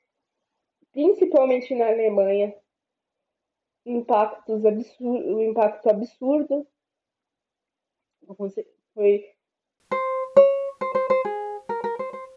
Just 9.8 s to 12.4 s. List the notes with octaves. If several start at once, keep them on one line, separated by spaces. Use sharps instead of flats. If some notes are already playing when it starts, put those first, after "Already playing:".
C5
C#5
C5
C5
C5
G#4
A#4
A#4
C5
C5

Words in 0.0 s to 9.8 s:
principalmente na Alemanha, impactos absurdo, um impacto absurdo. Foi